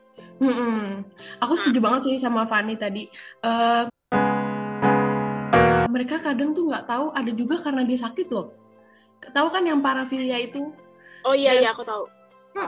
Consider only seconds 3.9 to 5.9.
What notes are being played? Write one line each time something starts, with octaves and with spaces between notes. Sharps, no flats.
C#3 G#3 B3
C#3 G#3 B3
E2 B2 A#3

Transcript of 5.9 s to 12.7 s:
mereka kadang tuh nggak tahu ada juga karena dia sakit loh. Tahu kan yang parafilia itu? Oh iya iya aku tahu. Mm